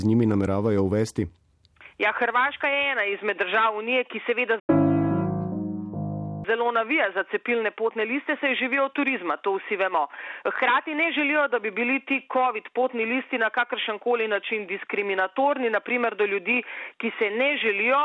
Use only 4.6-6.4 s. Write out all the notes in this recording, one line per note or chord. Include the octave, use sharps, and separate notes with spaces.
G#1 C#4 E4
F#3
G#2
G#1